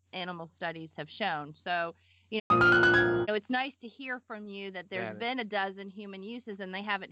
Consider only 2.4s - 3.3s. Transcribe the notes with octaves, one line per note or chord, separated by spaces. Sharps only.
A#2 F3 D#6
F6
F#6
F#6
G#6